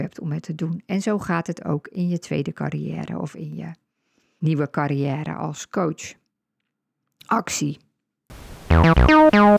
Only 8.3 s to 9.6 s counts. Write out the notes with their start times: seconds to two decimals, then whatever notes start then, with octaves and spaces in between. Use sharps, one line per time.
8.70 E2
8.84 E3
8.97 B1
9.08 D#4
9.33 G#3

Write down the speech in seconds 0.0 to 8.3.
hebt om het te doen. En zo gaat het ook in je tweede carrière of in je nieuwe carrière als coach. Actie.